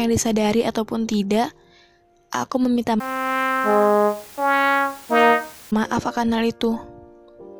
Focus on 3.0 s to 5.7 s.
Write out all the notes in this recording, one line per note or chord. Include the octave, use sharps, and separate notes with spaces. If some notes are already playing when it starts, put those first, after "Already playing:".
Already playing: C4
G#3
C#4
A#3 D#4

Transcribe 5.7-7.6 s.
maaf akan hal itu.